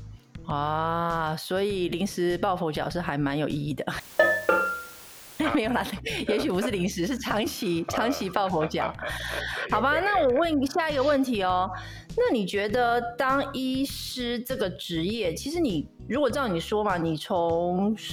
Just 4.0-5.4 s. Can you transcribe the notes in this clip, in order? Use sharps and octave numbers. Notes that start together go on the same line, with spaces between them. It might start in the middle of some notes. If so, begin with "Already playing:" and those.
D#5
B4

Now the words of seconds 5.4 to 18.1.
没有啦，也许不是临时，是长期 长期抱佛脚。好吧，那我问下一个问题哦。那你觉得当医师这个职业，其实你如果照你说嘛，你从